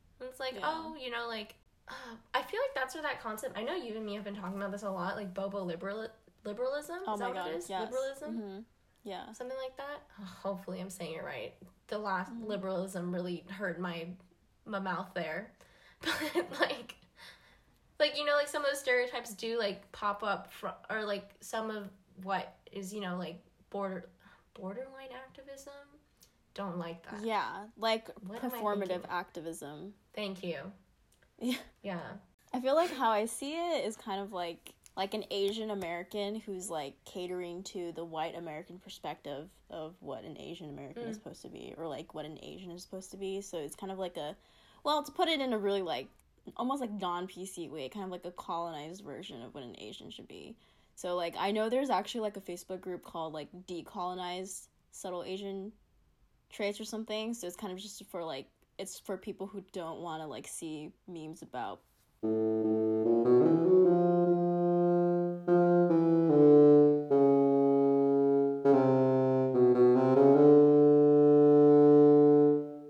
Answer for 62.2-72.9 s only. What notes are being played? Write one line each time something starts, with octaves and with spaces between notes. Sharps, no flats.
A2
A2
A#2
B2
D#3
E3
F#3
F3
F3
F3
E3
D3
C#3
C#3
C3
B2
B2
C3
C#3
D3